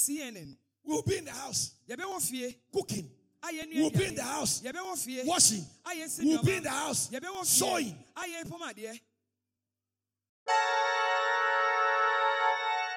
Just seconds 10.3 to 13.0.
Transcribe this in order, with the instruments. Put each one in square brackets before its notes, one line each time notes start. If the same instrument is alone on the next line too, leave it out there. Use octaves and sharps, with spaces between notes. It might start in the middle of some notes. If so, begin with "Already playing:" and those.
[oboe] A4 [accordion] A#4 C#5 [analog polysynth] F#5 A5 A#6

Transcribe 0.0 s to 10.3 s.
We'll be in the house cooking. We'll be in the house washing. We'll be in the house sewing.